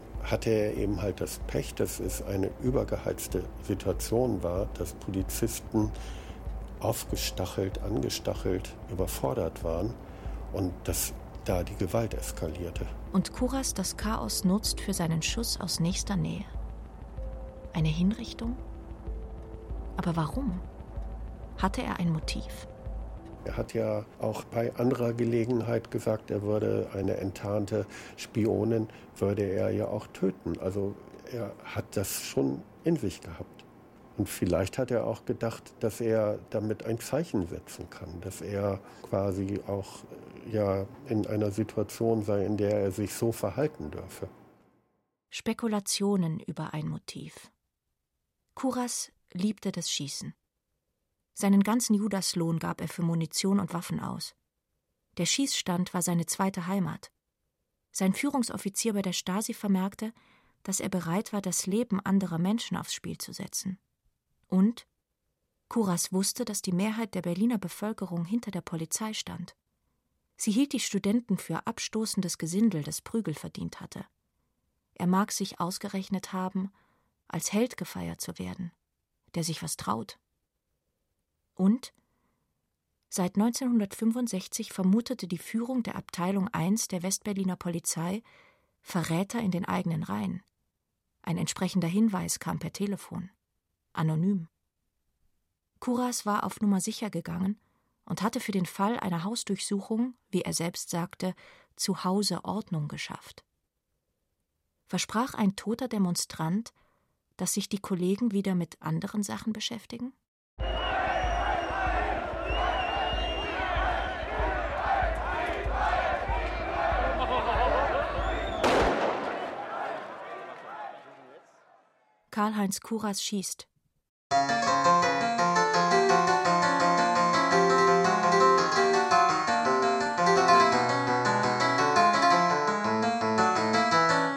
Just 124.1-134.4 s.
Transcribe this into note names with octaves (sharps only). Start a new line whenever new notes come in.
C#3 F5
A#3 D5
C#5
C#3 C5
F3 C5
C#3 B4
A#3
F3 A#4
D4 A4
F3 G#4
A#3 G4
F3 F#4
D4 F#4
F3 D#4
C#4 D4
F3 D#4
A#3 D4
F3 D#4
C#4 E4
F3 G4
C4
G4
F3
G#3 F#4
F3
G4
C4
D#3 G#4
G#4
A#3 G4
D4 F#4
F#3 F4
D#3 D#4
A#3 D4
C3
A#3
D4
F3
G4
C3 F#4
F4
A#3
E4
B2 D#4
C#4
B2
G#3 D4
B2 D#4
C#4 E4
D3 F#4
G#3 F4
C#4 E4
F4
F3 E4
D3
G#3
A2
A#3
A2
F#3 D4
A2 D#4
A#3 E4
E3 E4
C#4 D4